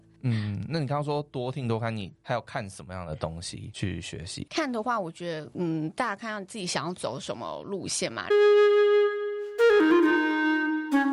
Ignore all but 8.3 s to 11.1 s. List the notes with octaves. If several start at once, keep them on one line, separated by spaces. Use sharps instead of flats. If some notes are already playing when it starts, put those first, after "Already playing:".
Already playing: G#4
A#4
G#4
D#4
F4
D#4
C#4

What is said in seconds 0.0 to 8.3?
嗯，那你刚刚说多听多看，你还要看什么样的东西去学习？看的话，我觉得，嗯，大家看看自己想要走什么路线嘛。